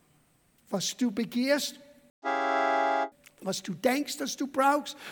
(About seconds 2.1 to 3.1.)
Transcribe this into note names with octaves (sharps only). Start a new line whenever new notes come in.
C#4 E4 G4 G#4 E5 F5